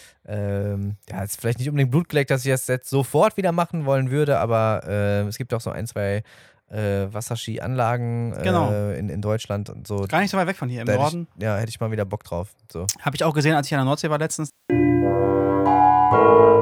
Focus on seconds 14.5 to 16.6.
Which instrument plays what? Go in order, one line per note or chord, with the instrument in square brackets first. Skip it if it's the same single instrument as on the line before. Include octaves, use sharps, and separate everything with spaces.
[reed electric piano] F2 B2 D4 [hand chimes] F4
[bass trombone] G2
[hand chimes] F#5 G#5 B5
[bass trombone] A1 [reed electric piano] G#2 C#6 F6 [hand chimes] A4 A#4 B5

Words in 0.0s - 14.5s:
ähm, ja, jetzt vielleicht nicht unbedingt Blut geleckt, dass ich das jetzt sofort wieder machen wollen würde, aber äh, es gibt auch so ein, zwei äh, Wasserski-Anlagen äh, Genau. in, in Deutschland und so. Gar nicht so weit weg von hier im Da hätte Norden. Ich, ja, hätte ich mal wieder Bock drauf. So. Habe ich auch gesehen, als ich an der Nordsee war letztens.